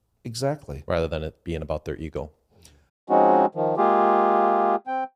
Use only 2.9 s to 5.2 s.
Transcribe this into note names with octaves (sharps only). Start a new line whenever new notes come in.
F3 G#3 C4 C#4 D#4 F#4
D#3 F3
G#3 A#3 F4 G4 G#4
C4 G5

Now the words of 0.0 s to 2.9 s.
exactly. Rather than it being about their ego.